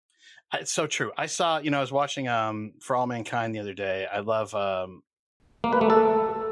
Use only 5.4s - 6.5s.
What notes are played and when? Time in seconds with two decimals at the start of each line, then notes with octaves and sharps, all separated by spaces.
5.64 A#3
5.73 B4
5.81 A3
5.90 A4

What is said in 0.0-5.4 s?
It's so true. I saw, you know, I was watching um For All Mankind the other day. I love um